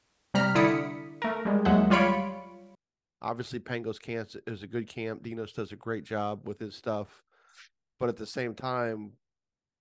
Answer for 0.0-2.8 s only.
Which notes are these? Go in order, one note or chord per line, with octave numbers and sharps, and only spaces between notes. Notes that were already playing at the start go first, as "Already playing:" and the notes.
C3 G3 A#5 F6 B6
D3 E4 D5 D#6 B6 C#7
A3 A#4
G3 G#3
D#2 F#3 G#3 E5 F#5
G3 F4 C#5 B5 C#7 D7